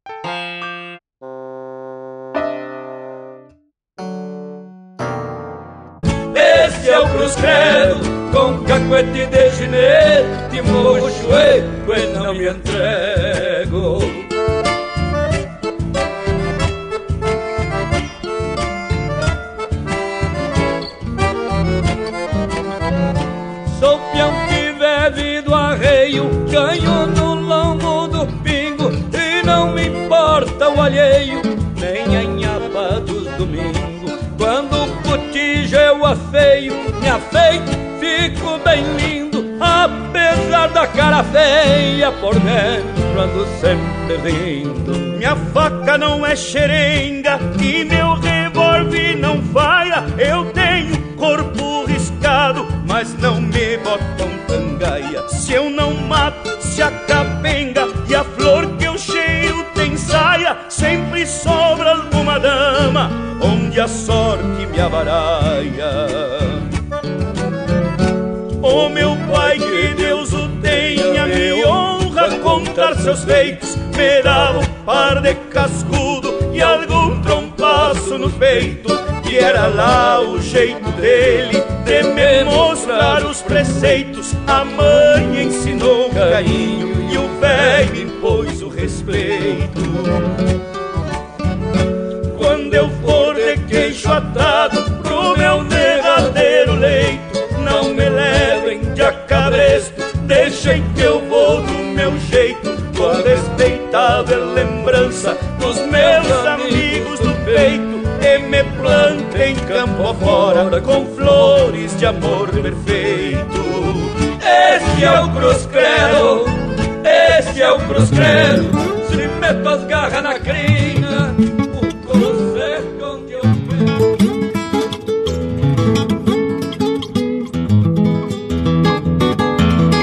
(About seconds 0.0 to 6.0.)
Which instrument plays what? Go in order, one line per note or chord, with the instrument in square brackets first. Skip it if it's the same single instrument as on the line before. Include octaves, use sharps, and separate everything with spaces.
[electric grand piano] A4 G5
[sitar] F3 [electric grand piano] F5 G#5 A#5
[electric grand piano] D6 G6
[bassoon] C3
[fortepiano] D4 D#5 E5
[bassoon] D3 [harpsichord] F#3
[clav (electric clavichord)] F2 D#3 A#3 [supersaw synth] B2 [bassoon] D3 [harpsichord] C4 D5 E5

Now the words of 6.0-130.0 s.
esse é o Cruz Credo. Com cacuete de ginete, mocho e não me entrego. Eu afeio, me afeito, fico bem lindo, apesar da cara feia por dentro ando sempre rindo. Minha faca não é xerenga e meu revólver não falha. Eu tenho corpo riscado, mas não me botam tangaia. Se eu não mato, se a capenga e a flor que eu cheiro tem saia, sempre sobra alguma dama onde a sorte me abaralha. Oh meu pai, que Deus o tenha, me honra contar seus feitos. Me dava um par de cascudo e algum trompaço no peito. Que era lá o jeito dele de me mostrar os preceitos. A mãe ensinou carinho e o velho impôs o respeito. Quando eu for de queixo atado pro meu derradeiro leito, não me levem de acabresto, deixem que eu vou do meu jeito, com a respeitável lembrança dos meus amigos do peito, e me plantem campo afora com flores de amor perfeito. Esse é o Cruz Credo, esse é o Cruz Credo. Se meto as garras na crina,